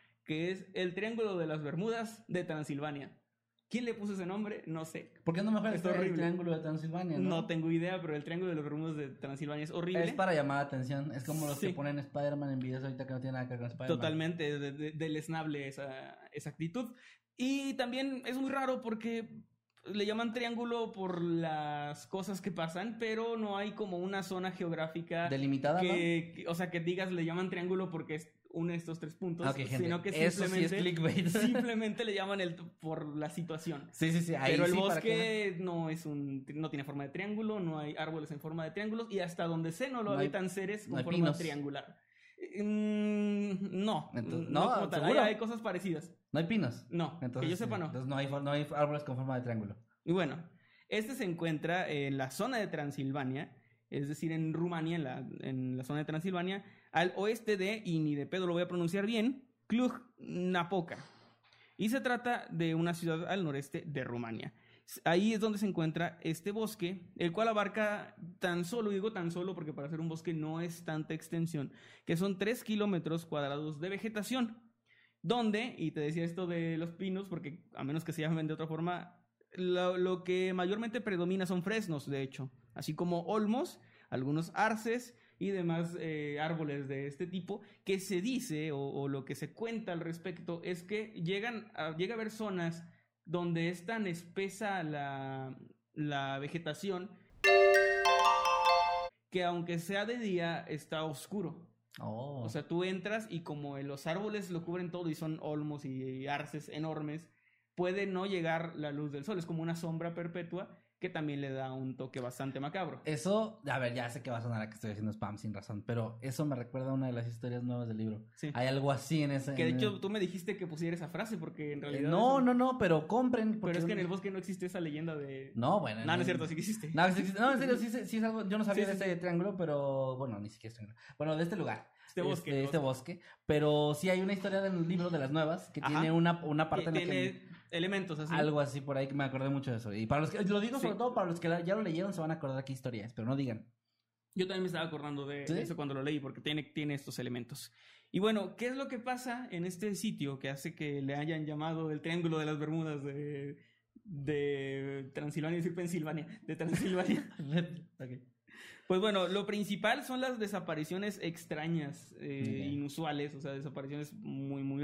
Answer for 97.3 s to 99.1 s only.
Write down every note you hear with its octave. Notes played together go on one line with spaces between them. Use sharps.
G4 D5 F5 A6 C7
G6 A#6
C5 F5 A5 C6
C6
A#5 D6
A5 C6
C5 F5 A5 C6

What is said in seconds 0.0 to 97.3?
que es el Triángulo de las Bermudas de Transilvania. ¿Quién le puso ese nombre? No sé. ¿Por qué no mejor Es está el triángulo de Transilvania? No, No, tengo idea, pero el Triángulo de las Bermudas de Transilvania es horrible. Es para llamar la atención. Es como los Sí. que ponen Spider-Man en videos ahorita que no tienen nada que ver con Spider-Man. Totalmente de- de- deleznable esa, esa actitud. Y también es muy raro porque le llaman triángulo por las cosas que pasan, pero no hay como una zona geográfica Delimitada, que, que- o sea, que digas le llaman triángulo porque es une estos tres puntos, ¿no? Gente. sino que Eso sí es simplemente, clickbait. simplemente le llaman el por la situación. Sí, sí, sí. Ahí Pero el sí, para que- bosque no es un no tiene forma de triángulo, no hay árboles en forma de triángulos y hasta donde sé no lo No hay- habitan seres no con hay forma pinos. triangular. Mm, no, Entonces- no, no, como tal. ¿seguro? Hay, hay cosas parecidas. No hay pinos. No, que yo sepa no. Entonces no hay, no hay árboles con forma de triángulo. Y bueno, este se encuentra en la zona de Transilvania, es decir, en Rumania, en la, en la zona de Transilvania, al oeste de, y ni de pedo lo voy a pronunciar bien, Cluj-Napoca. Y se trata de una ciudad al noreste de Rumania. Ahí es donde se encuentra este bosque, el cual abarca tan solo, digo tan solo porque para hacer un bosque no es tanta extensión, que son 3 kilómetros cuadrados de vegetación. Donde, y te decía esto de los pinos, porque a menos que se llamen de otra forma, lo, lo que mayormente predomina son fresnos, de hecho, así como olmos, algunos arces y demás eh, árboles de este tipo, que se dice o, o, lo que se cuenta al respecto es que llegan a, llega a haber zonas donde es tan espesa la, la vegetación